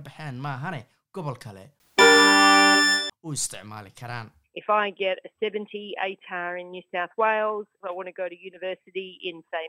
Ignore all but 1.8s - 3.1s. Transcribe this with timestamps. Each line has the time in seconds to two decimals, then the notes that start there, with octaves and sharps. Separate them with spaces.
1.99 G3 D4 G4 A#4 B5 A6